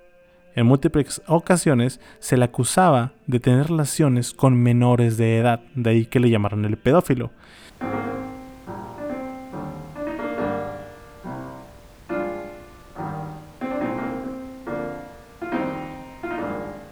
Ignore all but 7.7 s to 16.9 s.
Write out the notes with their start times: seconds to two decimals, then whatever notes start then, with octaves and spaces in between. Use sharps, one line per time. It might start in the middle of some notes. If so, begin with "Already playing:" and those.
7.81 G#1 G#2 D#3 C4
7.93 A#3
8.06 C4
8.67 A#1 A#2 G3
8.98 D4
9.10 C4
9.52 D#2 D3 G3
9.96 D4
10.07 D#4
10.19 A#3 D4
10.38 G#1 G#2 G3 A#3 D4
11.24 C2 C3 G3
12.09 G2 F3 G#3 D4 F4
12.95 G#1 G2 D#3 G3
13.61 C4
13.71 D4
13.81 C2 A#2 G#3 C4 D#4
13.98 A#3
14.02 C4
14.23 C4
14.66 F2 D3 F3 A#3 D4
15.42 F4
15.52 F2 D#3 G3 C4 D#4
16.23 F4
16.31 D#4
16.38 G#1 G2 F3 G#3 A#3 D4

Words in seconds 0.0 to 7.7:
En múltiples ocasiones se le acusaba de tener relaciones con menores de edad, de ahí que le llamaron el pedófilo.